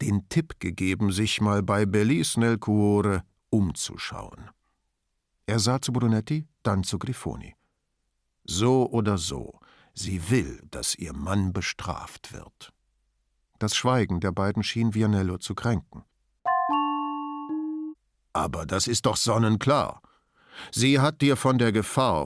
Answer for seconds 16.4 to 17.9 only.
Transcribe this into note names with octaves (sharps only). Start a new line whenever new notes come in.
F5 F#5 C6 A6
D4 A5 C#6 F7
D#4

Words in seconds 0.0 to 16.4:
den Tipp gegeben, sich mal bei Belize nel Cuore umzuschauen. Er sah zu Brunetti, dann zu Grifoni. So oder so, sie will, dass ihr Mann bestraft wird. Das Schweigen der beiden schien Vianello zu kränken.